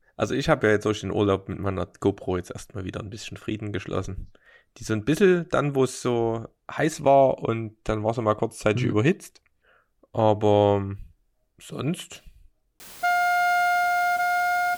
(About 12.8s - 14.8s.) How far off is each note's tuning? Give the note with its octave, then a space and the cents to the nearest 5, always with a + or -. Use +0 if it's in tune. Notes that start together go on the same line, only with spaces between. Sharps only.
F5 +25
F5 +30